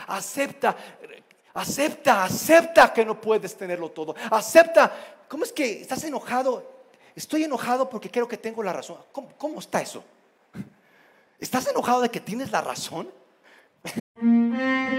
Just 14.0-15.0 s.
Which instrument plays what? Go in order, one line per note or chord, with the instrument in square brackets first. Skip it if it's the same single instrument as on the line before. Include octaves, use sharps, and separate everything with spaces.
[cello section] A#3
C4